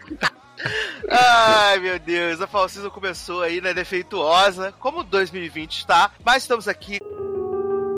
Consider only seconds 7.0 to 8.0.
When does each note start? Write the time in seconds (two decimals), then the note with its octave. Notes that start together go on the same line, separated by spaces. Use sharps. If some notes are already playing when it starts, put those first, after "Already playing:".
7.01 G#4
7.13 G#4
7.18 G4
7.35 F#4
7.53 G4
7.70 G4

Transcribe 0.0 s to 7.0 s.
Ai, meu Deus, a Season começou aí, né, defeituosa, como 2020 está, mas estamos aqui